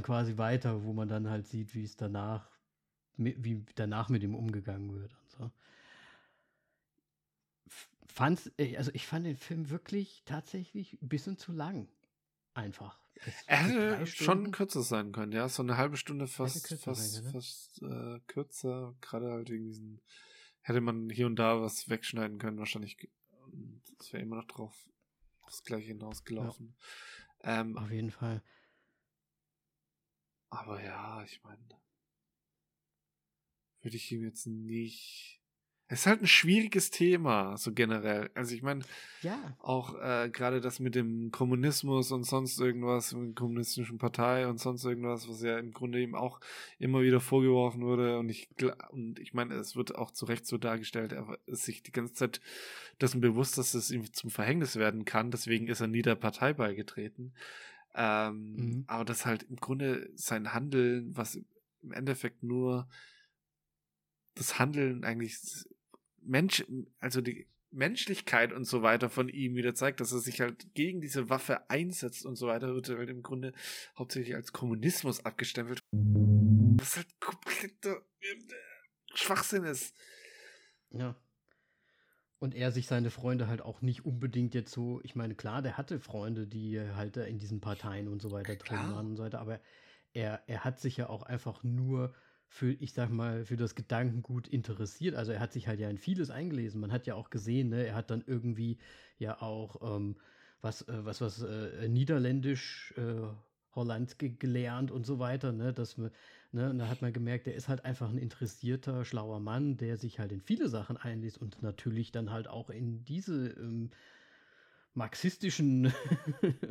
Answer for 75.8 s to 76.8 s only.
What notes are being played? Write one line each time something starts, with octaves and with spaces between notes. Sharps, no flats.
G#2
G#2
A2
B2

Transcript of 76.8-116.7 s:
was halt kompletter Schwachsinn ist. Ja. Und er sich seine Freunde halt auch nicht unbedingt jetzt so, ich meine, klar, der hatte Freunde, die halt in diesen Parteien und so weiter drin waren und so weiter, aber er, er hat sich ja auch einfach nur für, ich sag mal, für das Gedankengut interessiert. Also er hat sich halt ja in vieles eingelesen. Man hat ja auch gesehen, ne, er hat dann irgendwie ja auch ähm, was, äh, was, was äh, Niederländisch, äh, Holland ge gelernt und so weiter, ne, dass man, ne, und da hat man gemerkt, er ist halt einfach ein interessierter, schlauer Mann, der sich halt in viele Sachen einliest und natürlich dann halt auch in diese ähm, marxistischen